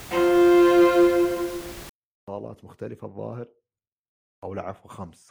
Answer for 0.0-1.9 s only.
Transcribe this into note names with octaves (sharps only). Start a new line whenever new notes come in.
F4 C5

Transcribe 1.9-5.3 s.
صالات مختلفة الظاهر أو لا عفوا خمس